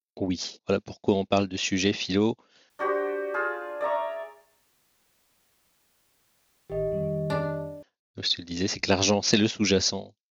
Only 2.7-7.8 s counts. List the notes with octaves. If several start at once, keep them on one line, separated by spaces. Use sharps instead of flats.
D4 F#4 G4 C5
F4 G#4 A5
D5 E5 A#5 C#6
A1 D#3 G4 D#5
F2 D#3 G3
D4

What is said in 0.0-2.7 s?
Oui, voilà pourquoi on parle de sujet philo.